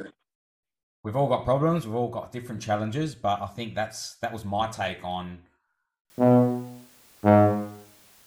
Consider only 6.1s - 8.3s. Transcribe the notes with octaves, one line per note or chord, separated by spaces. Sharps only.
B2
G#2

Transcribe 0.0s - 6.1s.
think we've all got problems. We've all got different challenges. But I think that's that was my take on